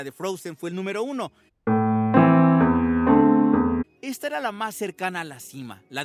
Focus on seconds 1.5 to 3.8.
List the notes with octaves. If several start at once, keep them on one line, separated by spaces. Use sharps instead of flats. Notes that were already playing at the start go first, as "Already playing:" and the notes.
A2
E3 C4
E2
D3 A3 C4
E2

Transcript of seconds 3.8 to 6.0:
Esta era la más cercana a la cima, la